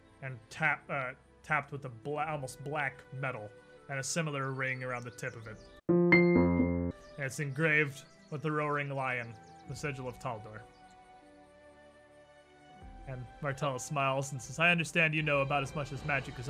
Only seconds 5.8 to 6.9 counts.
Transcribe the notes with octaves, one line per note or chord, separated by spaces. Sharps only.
F3
F3 C7
F2
F2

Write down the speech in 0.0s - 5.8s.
and tap, uh, tapped with a bla- almost black metal and a similar ring around the tip of it.